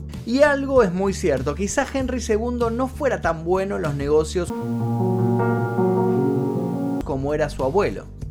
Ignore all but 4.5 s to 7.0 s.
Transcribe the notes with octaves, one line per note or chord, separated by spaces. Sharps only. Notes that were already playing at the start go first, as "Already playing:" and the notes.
Already playing: A#3
A#2
A#2
F#3
A#2
A#3
A#2
F#3
A#3
C#3
C#3
F3
C#4